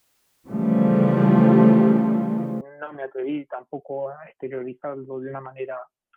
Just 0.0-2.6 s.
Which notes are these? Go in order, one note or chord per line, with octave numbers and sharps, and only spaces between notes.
C#3 E3 F3 G3 A3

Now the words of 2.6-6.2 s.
no me atreví tampoco a exteriorizarlo de una manera,